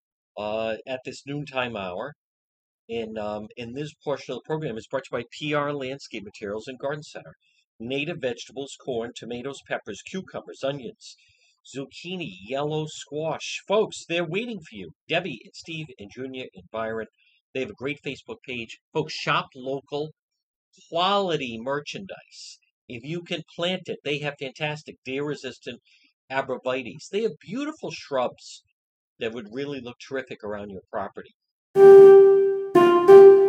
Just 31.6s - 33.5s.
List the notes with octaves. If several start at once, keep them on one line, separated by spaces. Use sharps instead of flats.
G4
F4
G4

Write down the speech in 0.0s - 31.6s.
uh, at this noontime hour. In um, in this portion of the program is brought to you by PR Landscape Materials and Garden Center. Native vegetables, corn, tomatoes, peppers, cucumbers, onions, zucchini, yellow squash. Folks, they're waiting for you. Debbie and Steve and Junior and Byron. They have a great Facebook page. Folks, shop local, quality merchandise. If you can plant it, they have fantastic deer resistant arborvitaes. They have beautiful shrubs that would really look terrific around your property.